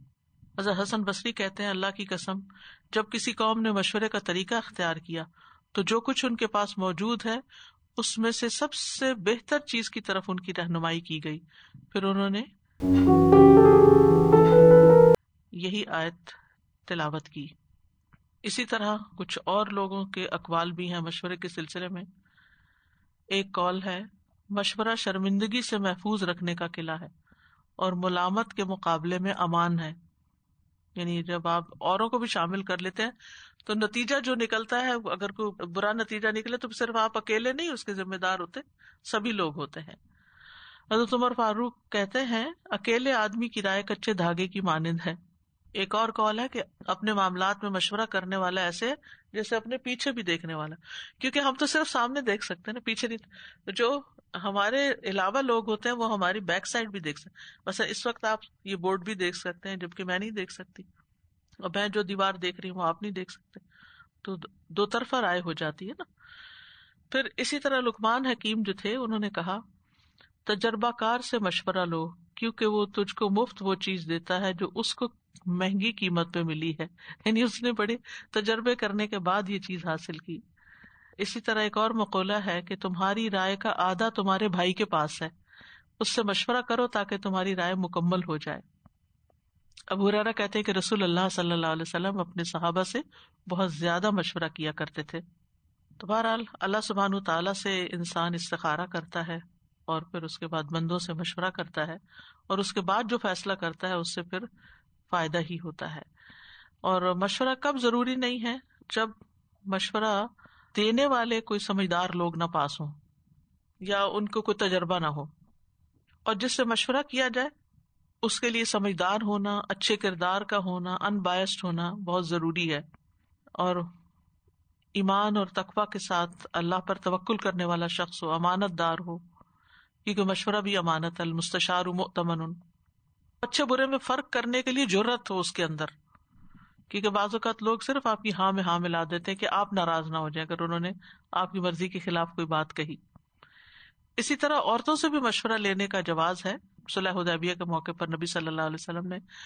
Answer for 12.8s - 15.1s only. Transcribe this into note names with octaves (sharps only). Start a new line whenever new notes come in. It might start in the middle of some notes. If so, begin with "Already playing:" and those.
F#2
E3 F#4
C#3 G4
C#3 A4
G#4
G4
C#3 G#4
E3
E3 A4
B4
E3
B4
E3
A#4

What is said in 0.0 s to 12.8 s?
حضرت حسن بصری کہتے ہیں، اللہ کی قسم، جب کسی قوم نے مشورے کا طریقہ اختیار کیا، تو جو کچھ ان کے پاس موجود ہے، اس میں سے سب سے بہتر چیز کی طرف ان کی رہنمائی کی گئی۔ پھر انہوں نے